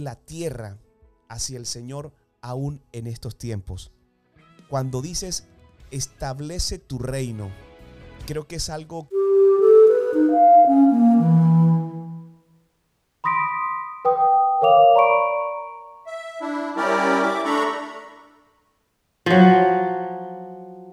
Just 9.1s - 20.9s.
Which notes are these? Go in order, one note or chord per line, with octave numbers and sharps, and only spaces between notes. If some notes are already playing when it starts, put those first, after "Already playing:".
G4
A4
B4
D#4
F5
C#4
A#3
E3
B5 C6 D#6 A#6 B6 D7
B4 G5 D#6
A#4 C#5 F5 D6 F7
D5 A#5 B5 C#6 D7
E5
D4 E4
G3 C#4 E4 G4 A#4 D5
E5 D6
A3 D4 A4 A#5 B5 C#6
F3 F#3